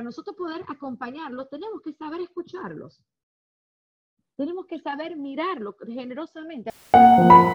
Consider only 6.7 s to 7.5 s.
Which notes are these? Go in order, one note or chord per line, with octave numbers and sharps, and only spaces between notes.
A#3 F#5
F3
B5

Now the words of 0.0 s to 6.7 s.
nosotros poder acompañarlos, tenemos que saber escucharlos. Tenemos que saber mirarlo generosamente,